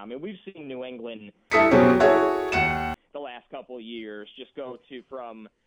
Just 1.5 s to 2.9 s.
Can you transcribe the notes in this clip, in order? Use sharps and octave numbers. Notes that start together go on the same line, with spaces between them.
G2 E4 A4 D#6 B6 C#7
B2 F#3 G3 C4 C#4 G#4
E4 F#4 G#4 A4 C#5
D#2 F#5 C#7 E7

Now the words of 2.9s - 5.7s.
the last couple of years just go to from